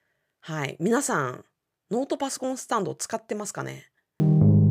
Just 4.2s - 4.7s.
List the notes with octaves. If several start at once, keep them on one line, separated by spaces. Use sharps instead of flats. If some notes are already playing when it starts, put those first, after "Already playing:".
Already playing: D#3 G3
G#2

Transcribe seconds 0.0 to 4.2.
はい。皆さん、ノートパソコンスタンド使ってますかね？